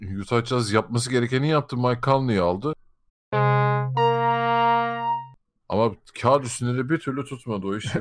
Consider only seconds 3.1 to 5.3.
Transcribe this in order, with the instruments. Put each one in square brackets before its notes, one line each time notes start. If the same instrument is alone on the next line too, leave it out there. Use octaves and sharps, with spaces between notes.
[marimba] C3 [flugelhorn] G#3
[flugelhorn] A#3 [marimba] A#4 [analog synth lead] A#5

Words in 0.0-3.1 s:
Utah Jazz yapması gerekeni yaptı. Mike Conley'i aldı.